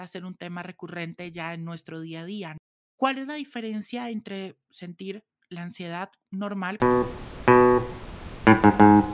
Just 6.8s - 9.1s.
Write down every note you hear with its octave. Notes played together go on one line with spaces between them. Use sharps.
B2
B2
A2
G#2
G#2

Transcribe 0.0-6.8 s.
a ser un tema recurrente ya en nuestro día a día. ¿Cuál es la diferencia entre sentir la ansiedad normal